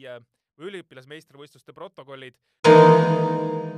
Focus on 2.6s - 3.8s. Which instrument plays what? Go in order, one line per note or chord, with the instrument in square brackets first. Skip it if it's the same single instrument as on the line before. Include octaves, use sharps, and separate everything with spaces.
[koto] D#3 E3 G#3 A#3 D4 D#4